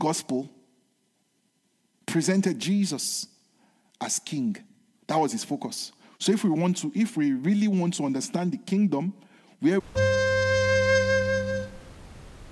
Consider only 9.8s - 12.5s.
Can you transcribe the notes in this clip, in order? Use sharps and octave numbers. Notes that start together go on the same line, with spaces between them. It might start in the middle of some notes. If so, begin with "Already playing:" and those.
G2 C5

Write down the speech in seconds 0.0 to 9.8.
gospel, presented Jesus as king. That was his focus. So, if we want to, if we really want to understand the kingdom, where